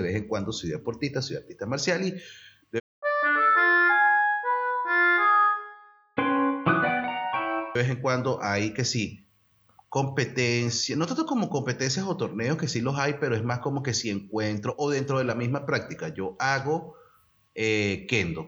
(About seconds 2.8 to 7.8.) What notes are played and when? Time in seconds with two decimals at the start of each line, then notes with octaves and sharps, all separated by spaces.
3.04 D5
3.23 D4
3.36 A4
3.56 F4
3.89 G#5
4.44 B4
4.87 F4
5.18 G#4
6.18 C#4 B4 C#5 G5 C6
6.66 E3 F#3 D6 D#6 F#6
6.82 B3 D5 F#5 G5
7.04 F#5 A#5
7.33 E4 C#5 G5 C#6